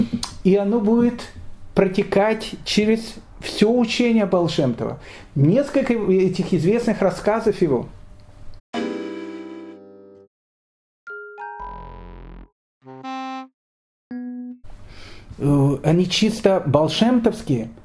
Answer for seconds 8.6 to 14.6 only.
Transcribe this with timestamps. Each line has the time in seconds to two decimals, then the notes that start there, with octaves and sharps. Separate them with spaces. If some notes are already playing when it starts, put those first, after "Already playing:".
8.74 G2 A#3 C4 D#4 E4 G#4
11.07 G#4 F6
11.38 G#5 A#5 G6
11.60 F1 B5
12.84 C3
13.03 C4
14.11 B3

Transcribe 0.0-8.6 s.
и оно будет протекать через все учение Балшемтова. Несколько этих известных рассказов его,